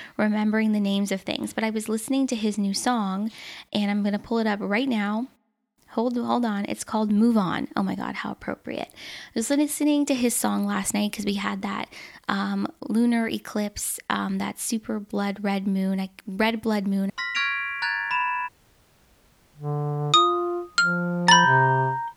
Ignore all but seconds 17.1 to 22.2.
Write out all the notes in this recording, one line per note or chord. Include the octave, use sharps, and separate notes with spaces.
C6 F6 A#6 B6
C#6 F6 G#6 A#6 D7 F7
A#5 F#6 G#6 A6 F7
B5 E7
D3
F4 D#6
F3 F6
A#5 B5 G6 A6
C3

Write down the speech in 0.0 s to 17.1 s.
remembering the names of things, but I was listening to his new song and I'm going to pull it up right now hold hold on. It's called move on. Oh my god how appropriate. I was listening to his song last night because we had that um, lunar eclipse um, that super blood red moon I, red blood moon.